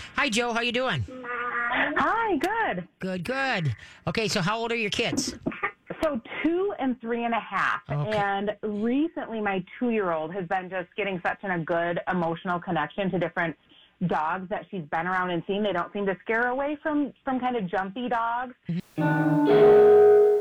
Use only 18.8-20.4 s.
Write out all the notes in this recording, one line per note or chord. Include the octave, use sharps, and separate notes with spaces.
D#3 D4
G#4 A#4 E5 F#5